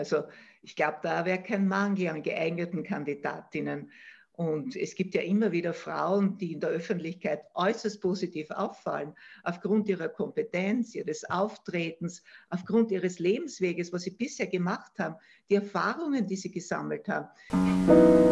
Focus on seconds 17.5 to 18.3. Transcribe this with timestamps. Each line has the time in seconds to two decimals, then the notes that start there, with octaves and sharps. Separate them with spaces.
17.53 F#2
17.88 E3 B3 D#4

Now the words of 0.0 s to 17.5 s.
Also ich glaube, da wäre kein Mangel an geeigneten Kandidatinnen. Und es gibt ja immer wieder Frauen, die in der Öffentlichkeit äußerst positiv auffallen, aufgrund ihrer Kompetenz, ihres Auftretens, aufgrund ihres Lebensweges, was sie bisher gemacht haben, die Erfahrungen, die sie gesammelt haben.